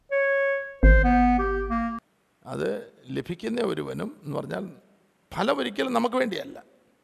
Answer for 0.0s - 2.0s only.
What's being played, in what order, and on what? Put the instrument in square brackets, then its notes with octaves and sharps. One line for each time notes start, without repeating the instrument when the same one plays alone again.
[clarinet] C#5
[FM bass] G#1 [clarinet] C5
[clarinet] B3
G4
A#3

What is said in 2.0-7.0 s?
അത് ലഭിക്കുന്ന ഒരുവനും എന്ന് പറഞ്ഞാൽ ഫലം ഒരിക്കലും നമുക്ക് വേണ്ടിയല്ല.